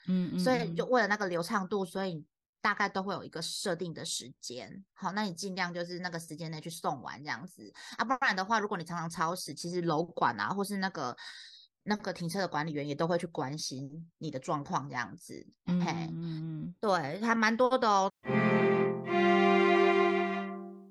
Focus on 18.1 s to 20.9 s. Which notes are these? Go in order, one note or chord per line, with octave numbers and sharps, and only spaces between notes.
C3 F3 G#3 A3 G4
G3 F4 G4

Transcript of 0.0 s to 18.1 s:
嗯嗯。所以就为了那个流畅度，所以。大概都会有一个设定的时间，好，那你尽量就是那个时间内去送完这样子。啊，不然的话，如果你常常超时，其实楼管啊，或是那个那个停车的管理员也都会去关心你的状况这样子，嗯嗯嗯，对，还蛮多的哦。